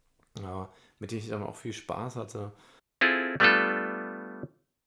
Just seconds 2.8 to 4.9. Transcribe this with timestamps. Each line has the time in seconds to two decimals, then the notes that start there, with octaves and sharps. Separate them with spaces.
3.01 C4 E4 F4 G#4 A4
3.40 G3 A3 B3 D4 F4 A4